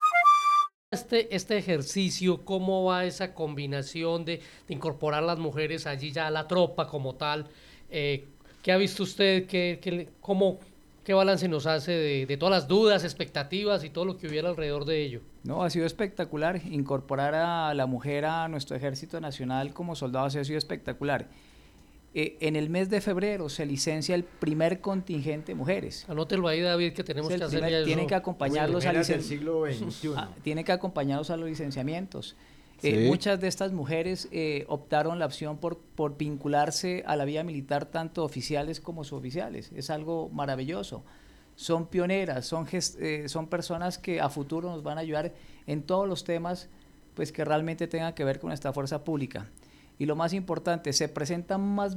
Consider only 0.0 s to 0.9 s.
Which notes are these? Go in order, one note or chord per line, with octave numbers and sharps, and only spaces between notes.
D#6
F5
D6